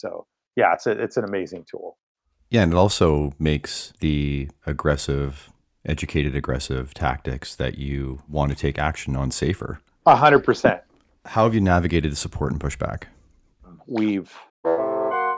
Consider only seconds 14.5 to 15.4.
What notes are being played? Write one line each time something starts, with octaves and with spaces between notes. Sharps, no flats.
E2
A2 C3
F#3 A#3 F#5 C6